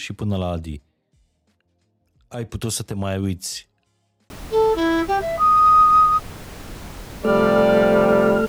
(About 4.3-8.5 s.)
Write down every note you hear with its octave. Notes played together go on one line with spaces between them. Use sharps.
A4
E4
G4
E5
D#6
C3 F3 G3 A3 A4 D5 F6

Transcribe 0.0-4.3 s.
și până la Adi, ai putut să te mai uiți